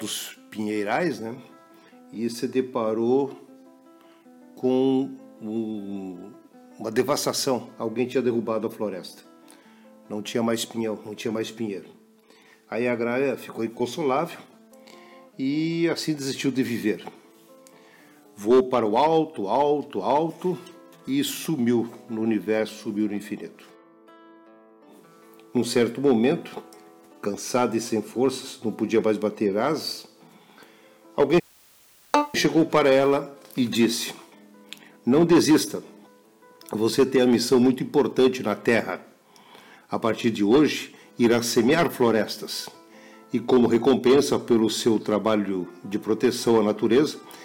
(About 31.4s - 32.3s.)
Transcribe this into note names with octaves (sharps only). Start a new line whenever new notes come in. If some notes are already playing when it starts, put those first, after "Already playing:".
D4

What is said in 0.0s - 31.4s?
dos pinheirais, né? E se deparou com um, uma devastação. Alguém tinha derrubado a floresta. Não tinha mais pinhão, não tinha mais pinheiro. Aí a Graia ficou inconsolável e assim desistiu de viver. Voou para o alto, alto, alto e sumiu no universo, sumiu no infinito. Num certo momento, cansada e sem forças, não podia mais bater asas, alguém